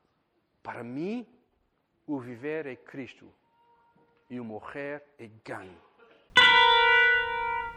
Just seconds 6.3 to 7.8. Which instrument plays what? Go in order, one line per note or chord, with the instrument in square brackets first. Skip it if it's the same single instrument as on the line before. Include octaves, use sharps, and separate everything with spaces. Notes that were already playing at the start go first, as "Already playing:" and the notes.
[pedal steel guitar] A#4 B4